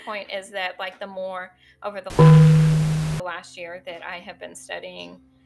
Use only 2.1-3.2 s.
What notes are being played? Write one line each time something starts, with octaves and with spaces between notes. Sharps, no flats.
D#3